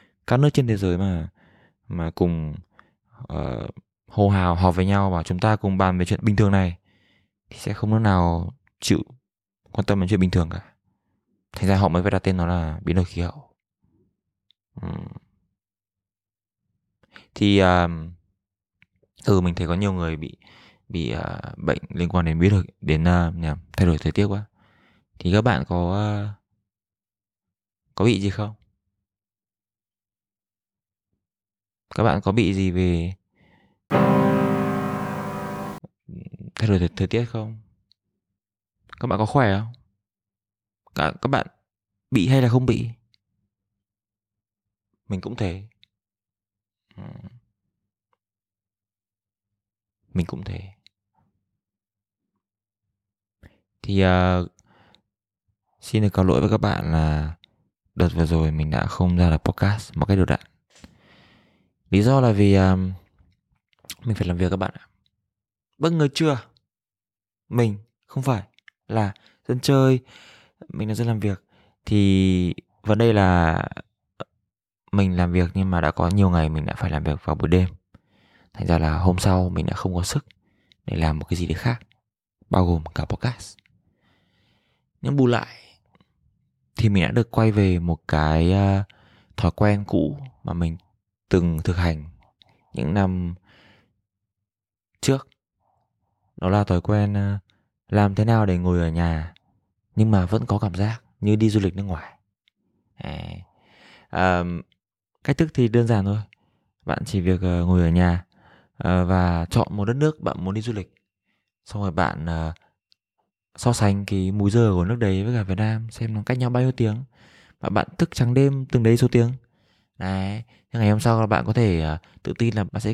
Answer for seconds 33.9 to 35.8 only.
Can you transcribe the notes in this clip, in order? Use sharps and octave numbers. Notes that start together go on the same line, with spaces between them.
E2 G#2 C3 D#3 G3 C4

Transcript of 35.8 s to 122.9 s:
thay đổi thời, thời tiết không? Các bạn có khỏe không? Cả các bạn bị hay là không bị? Mình cũng thế. Mình cũng thế thì uh, xin được cáo lỗi với các bạn là đợt vừa rồi mình đã không ra được podcast một cách đều đặn. Lý do là vì um, mình phải làm việc các bạn ạ. Bất ngờ chưa? Mình không phải là dân chơi mình là dân làm việc. Thì vấn đây là ờ, mình làm việc nhưng mà đã có nhiều ngày mình đã phải làm việc vào buổi đêm. Thành ra là hôm sau mình đã không có sức để làm một cái gì đấy khác bao gồm cả podcast nhưng bù lại thì mình đã được quay về một cái uh, thói quen cũ mà mình từng thực hành những năm trước. Đó là thói quen uh, làm thế nào để ngồi ở nhà nhưng mà vẫn có cảm giác như đi du lịch nước ngoài. À, um, cách thức thì đơn giản thôi. Bạn chỉ việc uh, ngồi ở nhà uh, và chọn một đất nước bạn muốn đi du lịch. Xong rồi bạn uh, so sánh cái múi giờ của nước đấy với cả Việt Nam xem nó cách nhau bao nhiêu tiếng. Và bạn thức trắng đêm từng đấy số tiếng. Đấy thế ngày hôm sau là bạn có thể uh, tự tin là bạn sẽ